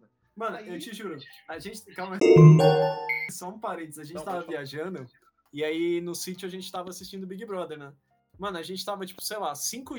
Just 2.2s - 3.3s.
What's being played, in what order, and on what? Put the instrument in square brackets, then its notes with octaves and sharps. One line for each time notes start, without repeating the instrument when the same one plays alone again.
[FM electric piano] F4 F#4 A4 A#4 D#5
D#3 C6
A#4 C#5 F#5 G5 A5
A5
C7 C#7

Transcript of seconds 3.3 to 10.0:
só um parênteses. A gente Não, tava viajando e aí no sítio a gente tava assistindo Big Brother, né? Mano, a gente tava, tipo, sei lá, cinco